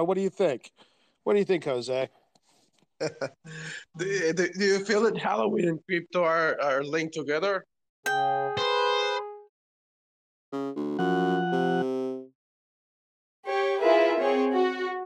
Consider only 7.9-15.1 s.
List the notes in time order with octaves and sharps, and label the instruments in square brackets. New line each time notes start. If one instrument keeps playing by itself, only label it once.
[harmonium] C#3 [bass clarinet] G#4 [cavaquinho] G5
[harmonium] B4 [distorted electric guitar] C5
[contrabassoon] C#3
D2
[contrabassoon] F#2 [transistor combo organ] F3 F#5
[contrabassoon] C3
[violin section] G4 C#5
E4 F4 G#4 A#4 B4 E5
C4 G#4 C#5
F#4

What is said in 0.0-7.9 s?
What do you think? What do you think, Jose? Do, do, do you feel that Halloween and crypto are, are linked together?